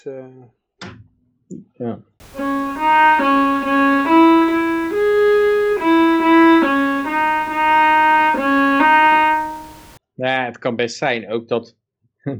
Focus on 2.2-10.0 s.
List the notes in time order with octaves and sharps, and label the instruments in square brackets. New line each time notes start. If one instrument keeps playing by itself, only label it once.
[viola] C#4
D#4
C#4
C#4
E4
E4
G#4
E4
E4
C#4
D#4
D#4
C#4
D#4